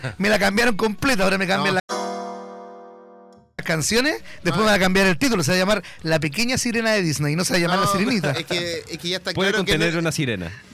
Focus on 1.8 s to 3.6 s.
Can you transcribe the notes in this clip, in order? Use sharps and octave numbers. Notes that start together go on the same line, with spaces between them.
G3 A#3 B3 D#4 F4 F#4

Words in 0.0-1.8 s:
Me la cambiaron completa, ahora me cambian No.